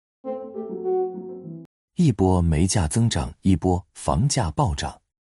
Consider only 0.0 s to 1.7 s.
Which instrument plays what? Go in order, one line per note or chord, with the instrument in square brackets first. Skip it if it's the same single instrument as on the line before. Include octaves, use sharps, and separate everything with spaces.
[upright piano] A3 [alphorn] C4
[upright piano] C4
[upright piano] A3 [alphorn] G4
[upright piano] F#3
[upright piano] C4 [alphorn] F#4
[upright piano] C4
F#3
C4
E3